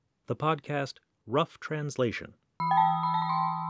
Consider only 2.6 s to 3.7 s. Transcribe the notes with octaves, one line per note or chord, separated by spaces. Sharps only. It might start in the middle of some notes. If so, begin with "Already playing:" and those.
Already playing: E3 B5 D#6 E6
G5
A5
B5
A5
B5
C6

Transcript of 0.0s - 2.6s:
The podcast Rough Translation.